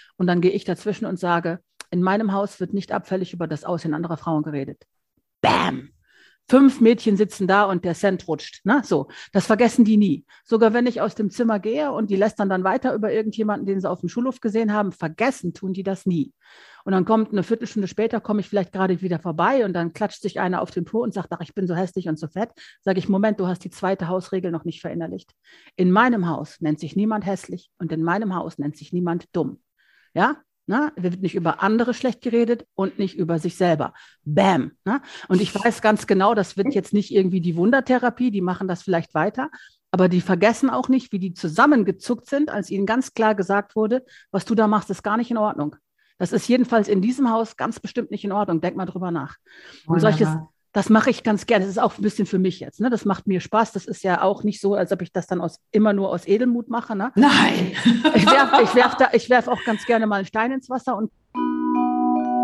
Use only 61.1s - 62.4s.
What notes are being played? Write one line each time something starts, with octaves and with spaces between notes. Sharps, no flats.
B3 D#4 F#4 B5
B3 D#4 F#4 F#5
B3 F#4 D#5
F#5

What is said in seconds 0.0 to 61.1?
Und dann gehe ich dazwischen und sage, in meinem Haus wird nicht abfällig über das Aussehen anderer Frauen geredet. Bam! Fünf Mädchen sitzen da und der Cent rutscht. Ne? So, das vergessen die nie. Sogar wenn ich aus dem Zimmer gehe und die lästern dann weiter über irgendjemanden, den sie auf dem Schulhof gesehen haben, vergessen tun die das nie. Und dann kommt eine Viertelstunde später, komme ich vielleicht gerade wieder vorbei und dann klatscht sich einer auf den Po und sagt, ach, ich bin so hässlich und so fett. Sage ich, Moment, du hast die zweite Hausregel noch nicht verinnerlicht. In meinem Haus nennt sich niemand hässlich und in meinem Haus nennt sich niemand dumm. Ja, Ne? Wird nicht über andere schlecht geredet und nicht über sich selber. Bam. Ne? Und ich weiß ganz genau, das wird jetzt nicht irgendwie die Wundertherapie, die machen das vielleicht weiter, aber die vergessen auch nicht, wie die zusammengezuckt sind, als ihnen ganz klar gesagt wurde, was du da machst, ist gar nicht in Ordnung. Das ist jedenfalls in diesem Haus ganz bestimmt nicht in Ordnung. Denk mal drüber nach. Und solches, das mache ich ganz gerne. Das ist auch ein bisschen für mich jetzt. Ne? Das macht mir Spaß. Das ist ja auch nicht so, als ob ich das dann aus, immer nur aus Edelmut mache. Ne? Nein. ich werfe ich werf ich werf auch ganz gerne mal einen Stein ins Wasser und